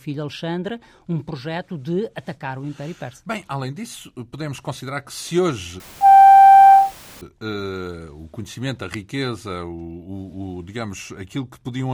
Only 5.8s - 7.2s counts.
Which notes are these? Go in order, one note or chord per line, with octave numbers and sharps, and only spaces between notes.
G5